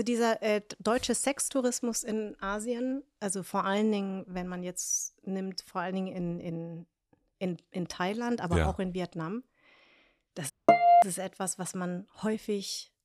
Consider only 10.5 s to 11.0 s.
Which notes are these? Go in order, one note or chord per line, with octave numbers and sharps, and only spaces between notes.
F5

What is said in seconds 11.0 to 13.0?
ist etwas, was man häufig